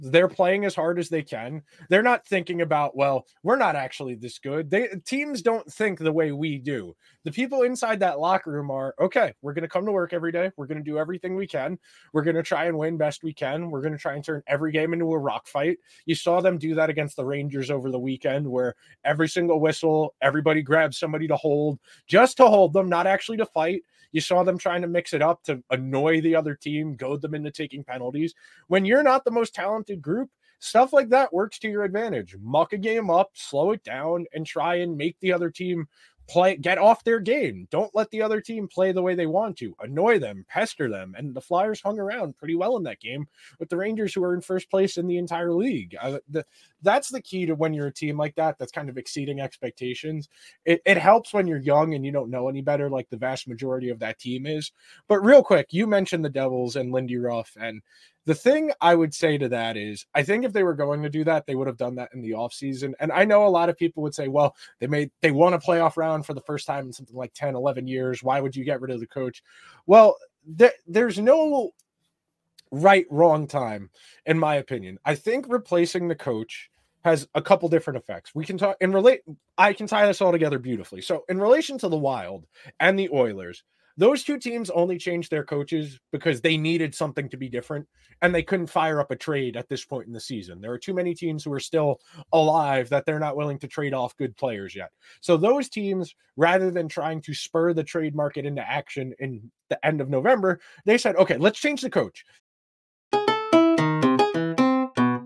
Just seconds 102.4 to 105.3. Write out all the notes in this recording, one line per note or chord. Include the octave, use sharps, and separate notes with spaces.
G#4
A4
E4
D#3
C3
G#4
E3
C4
B2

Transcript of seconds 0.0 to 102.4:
They're playing as hard as they can. They're not thinking about, well, we're not actually this good. They teams don't think the way we do. The people inside that locker room are, okay, we're going to come to work every day. We're going to do everything we can. We're going to try and win best we can. We're going to try and turn every game into a rock fight. You saw them do that against the Rangers over the weekend where every single whistle, everybody grabs somebody to hold, just to hold them, not actually to fight. You saw them trying to mix it up to annoy the other team, goad them into taking penalties. When you're not the most talented group, stuff like that works to your advantage. Muck a game up, slow it down, and try and make the other team play get off their game. Don't let the other team play the way they want to. Annoy them, pester them. And the Flyers hung around pretty well in that game with the Rangers, who are in first place in the entire league. The, that's the key to when you're a team like that that's kind of exceeding expectations. It, it helps when you're young and you don't know any better, like the vast majority of that team is. But real quick, you mentioned the Devils and Lindy Ruff, and the thing I would say to that is, I think if they were going to do that, they would have done that in the offseason. And I know a lot of people would say, well, they made they won a playoff round for the first time in something like 10, 11 years. Why would you get rid of the coach? Well, th- there's no right, wrong time, in my opinion. I think replacing the coach has a couple different effects. We can talk in relate I can tie this all together beautifully. So in relation to the Wild and the Oilers, those two teams only changed their coaches because they needed something to be different and they couldn't fire up a trade at this point in the season. There are too many teams who are still alive that they're not willing to trade off good players yet. So those teams, rather than trying to spur the trade market into action in the end of November, they said, okay, let's change the coach.